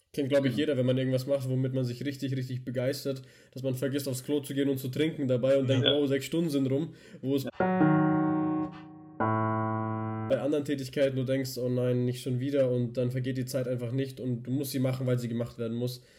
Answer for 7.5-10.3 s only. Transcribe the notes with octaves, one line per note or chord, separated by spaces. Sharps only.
F#3
D#3
A2